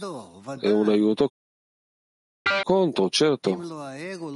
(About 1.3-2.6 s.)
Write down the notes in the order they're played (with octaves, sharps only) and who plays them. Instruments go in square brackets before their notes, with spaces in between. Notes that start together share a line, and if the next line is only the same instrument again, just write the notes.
[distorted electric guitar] G4 D5 [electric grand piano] F6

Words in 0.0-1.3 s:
è un aiuto